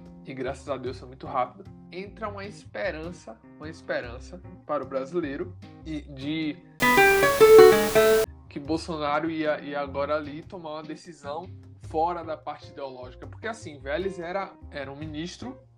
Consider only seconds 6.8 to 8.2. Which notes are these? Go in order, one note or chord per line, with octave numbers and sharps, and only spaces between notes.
B3
G4
C#5
A4
F#4
G#3
A3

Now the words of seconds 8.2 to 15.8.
que Bolsonaro ia, ia agora ali tomar uma decisão fora da parte ideológica, porque assim, Vélez era, era um ministro